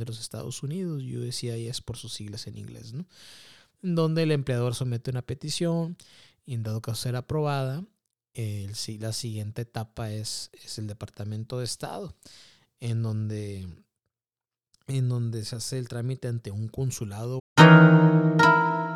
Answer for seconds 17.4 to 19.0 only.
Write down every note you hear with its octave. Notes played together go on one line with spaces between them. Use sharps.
D#3 E3 D#4 A#4 C#5
E4 A#4